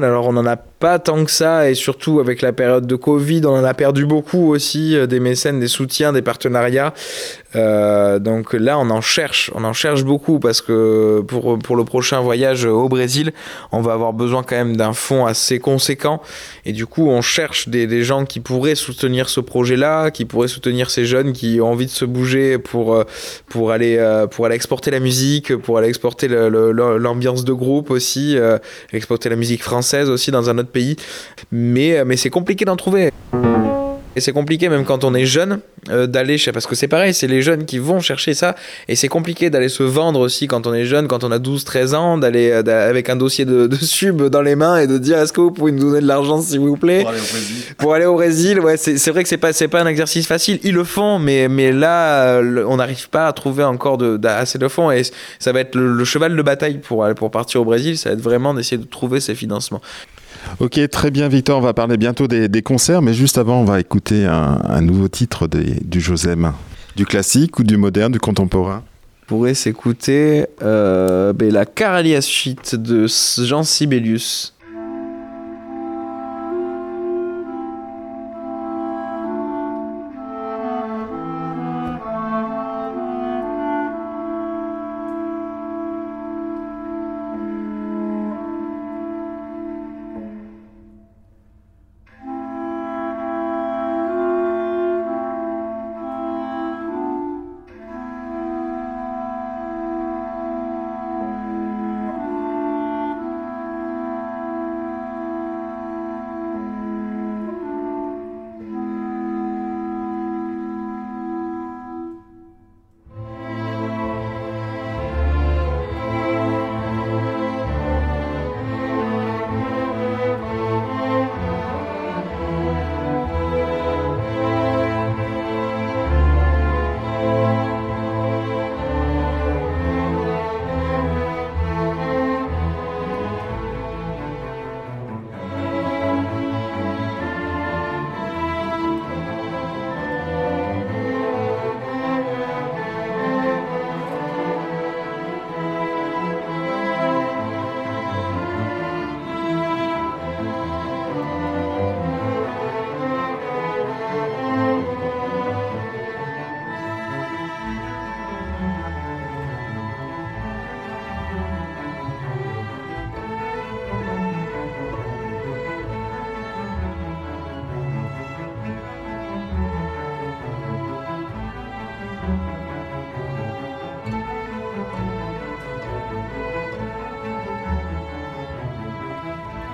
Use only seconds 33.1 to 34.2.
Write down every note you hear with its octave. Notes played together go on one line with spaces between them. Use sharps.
B2
A#2
A2
C#4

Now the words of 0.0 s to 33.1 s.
Alors on n'en a pas tant que ça, et surtout avec la période de Covid, on en a perdu beaucoup aussi, euh, des mécènes, des soutiens, des partenariats. Euh, donc là, on en cherche, on en cherche beaucoup parce que pour, pour le prochain voyage au Brésil, on va avoir besoin quand même d'un fonds assez conséquent. Et du coup, on cherche des, des gens qui pourraient soutenir ce projet-là, qui pourraient soutenir ces jeunes qui ont envie de se bouger pour, euh, pour, aller, pour aller exporter la musique, pour aller exporter l'ambiance de groupe aussi, exporter la musique française aussi dans un autre pays. Mais, euh, mais c'est compliqué d'en trouver.